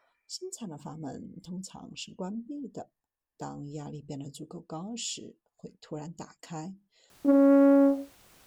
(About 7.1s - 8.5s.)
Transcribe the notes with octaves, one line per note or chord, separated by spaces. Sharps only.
C#4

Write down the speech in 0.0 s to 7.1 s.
生产的阀门通常是关闭的。当压力变得足够高时，会突然打开。